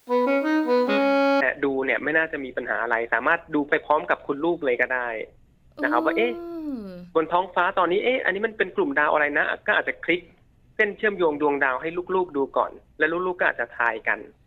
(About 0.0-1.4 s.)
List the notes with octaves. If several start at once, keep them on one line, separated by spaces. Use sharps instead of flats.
B3
C#4
D#4
B3
G#3 C#4